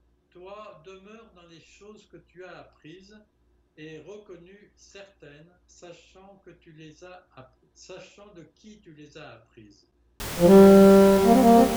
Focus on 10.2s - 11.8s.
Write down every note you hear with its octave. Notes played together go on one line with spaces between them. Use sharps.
F3
G3
A#3
C4
A#3
C4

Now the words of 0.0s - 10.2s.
Toi, demeure dans les choses que tu as apprises et reconnues certaines, sachant que tu les as sachant de qui tu les as apprises.